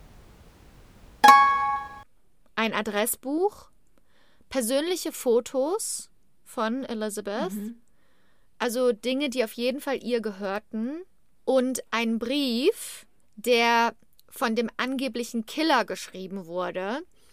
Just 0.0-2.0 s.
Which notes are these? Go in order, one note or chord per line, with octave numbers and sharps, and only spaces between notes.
G#5 C#6